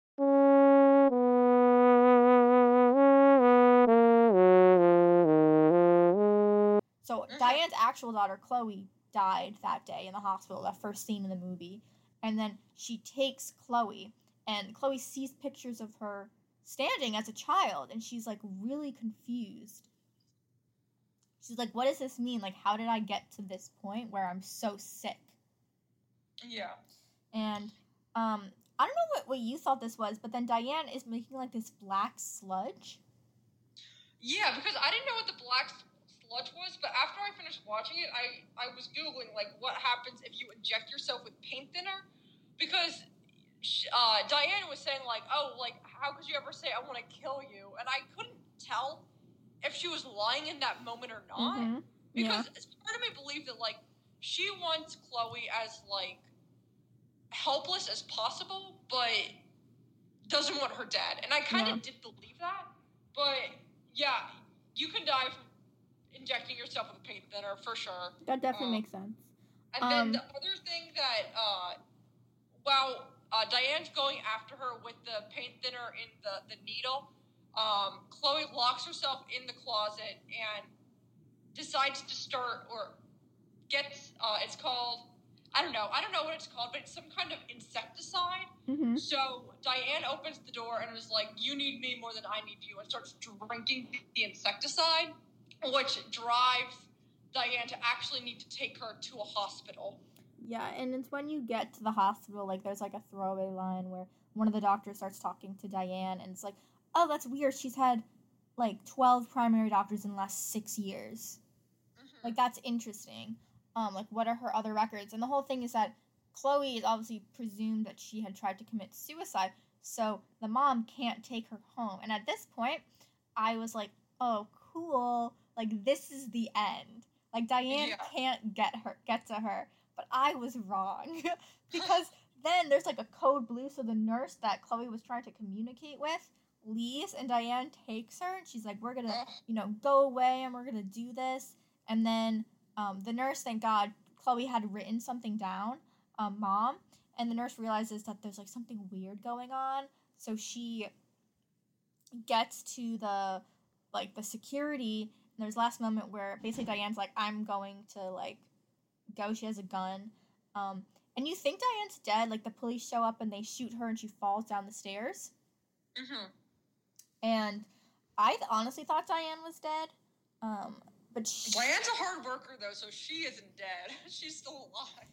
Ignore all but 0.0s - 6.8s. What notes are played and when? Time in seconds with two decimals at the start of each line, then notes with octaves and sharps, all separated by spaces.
0.20 C#4
1.11 B3
2.95 C#4
3.40 B3
3.87 A#3
4.33 F#3
4.78 F3
5.25 D#3
5.71 F3
6.16 G#3